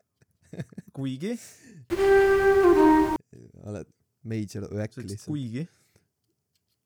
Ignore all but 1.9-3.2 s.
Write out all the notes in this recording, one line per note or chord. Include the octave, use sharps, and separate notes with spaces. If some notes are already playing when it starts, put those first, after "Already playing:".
F4
G4
F4
D#4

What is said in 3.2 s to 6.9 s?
Oled major öök lihtsalt. kuigi.